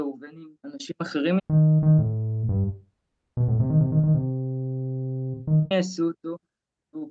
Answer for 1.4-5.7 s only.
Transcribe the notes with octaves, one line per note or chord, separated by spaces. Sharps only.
D#3
D#3
A2
G2
B2
A2
C3
D#3
C3
D#3
D#3
C3
D#3